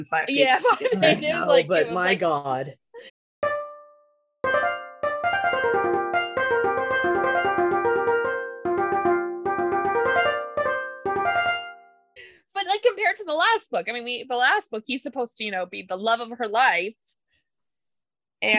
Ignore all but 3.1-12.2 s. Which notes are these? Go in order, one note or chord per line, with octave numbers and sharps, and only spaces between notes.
D5
C5
D5
F5
D5
F5
G5
F5
C5
A#4
G4
F4
G4
F5
C5
A#4
G4
C5
C5
F4
G4
C5
F5
G4
F4
G4
A#4
G4
A#4
C5
F4
G4
G4
F4
G4
F4
G4
G4
A#4
C5
F5
D5
D5
C5
G4
G4
F5
F5
F5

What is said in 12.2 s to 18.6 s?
but like compared to the last book, I mean, we the last book, he's supposed to, you know, be the love of her life. I